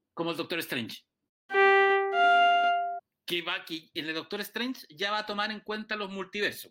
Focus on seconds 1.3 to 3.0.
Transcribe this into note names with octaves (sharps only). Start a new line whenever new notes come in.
G4
F5